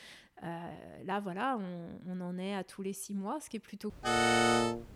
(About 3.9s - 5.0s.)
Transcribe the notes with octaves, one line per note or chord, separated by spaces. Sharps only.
A#2 A4 D#5 F#5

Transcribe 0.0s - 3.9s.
Euh, là, voilà, on, en est à tous les 6 mois, ce qui est plutôt